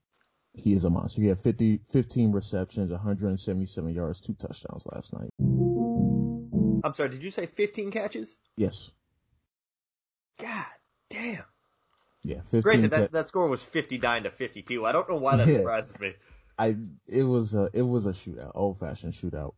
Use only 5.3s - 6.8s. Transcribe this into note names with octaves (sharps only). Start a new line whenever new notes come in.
C2 C3 E3
F4
A#3
C2 C3 E3
C2 C3 E3 A3